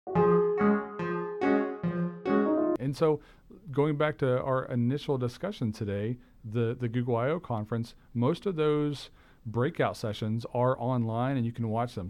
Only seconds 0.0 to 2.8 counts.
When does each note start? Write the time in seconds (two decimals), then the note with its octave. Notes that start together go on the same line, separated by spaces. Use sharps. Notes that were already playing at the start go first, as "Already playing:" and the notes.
0.07 F#4
0.15 F3 G#4
0.58 G#3 C#4 F#4
0.99 F3
1.41 G#3 C#4 F#4
1.83 F3
2.26 G#3 C#4 F#4
2.46 D#4
2.57 F4